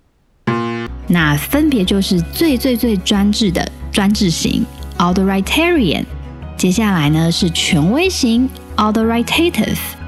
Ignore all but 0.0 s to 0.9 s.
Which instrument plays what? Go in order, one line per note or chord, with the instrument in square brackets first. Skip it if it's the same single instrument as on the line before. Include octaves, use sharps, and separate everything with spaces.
[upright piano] A#2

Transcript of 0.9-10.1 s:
那分别就是最最最专制的专制型 （authoritarian），接下来呢是权威型 （authoritative），